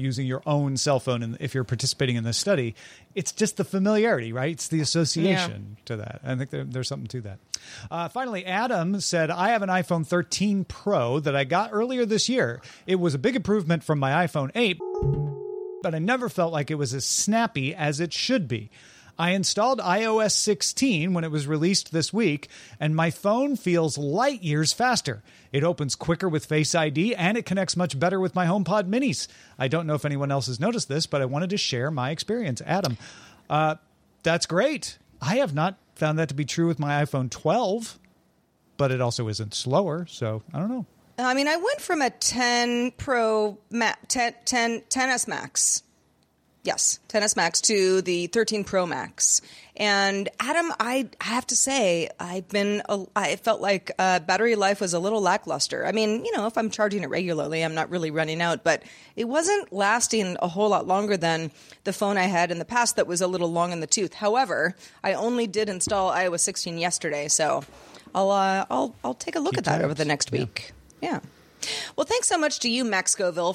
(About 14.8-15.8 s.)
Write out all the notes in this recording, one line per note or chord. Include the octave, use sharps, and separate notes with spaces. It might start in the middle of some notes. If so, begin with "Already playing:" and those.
Already playing: F#4 G#4 A4
G#4
C#3
D3